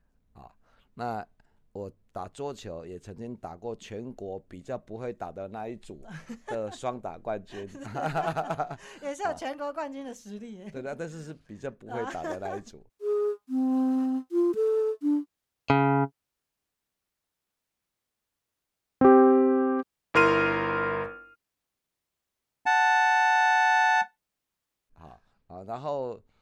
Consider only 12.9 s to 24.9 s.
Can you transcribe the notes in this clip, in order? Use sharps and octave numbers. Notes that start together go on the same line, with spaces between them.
G#4
C4
F4
A4
D4
C#3
C4 G4
G1 E4 A#4 C6 F6 D#7
F#5 A5